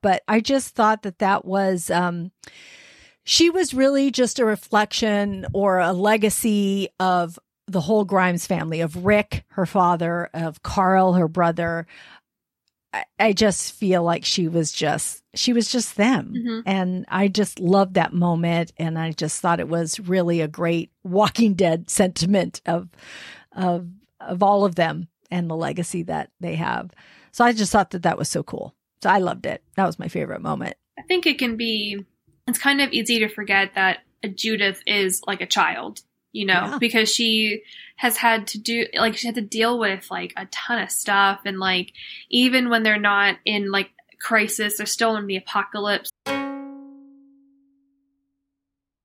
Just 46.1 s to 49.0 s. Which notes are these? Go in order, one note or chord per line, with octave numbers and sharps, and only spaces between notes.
C#4 C5 C#5 D#5